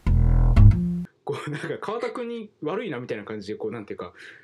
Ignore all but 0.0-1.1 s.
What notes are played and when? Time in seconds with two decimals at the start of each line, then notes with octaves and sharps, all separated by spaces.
0.06 E1
0.56 D1 G#2
0.71 F3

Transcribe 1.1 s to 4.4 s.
こうなんか川田君に悪いなみたいな感じでこうなんていうか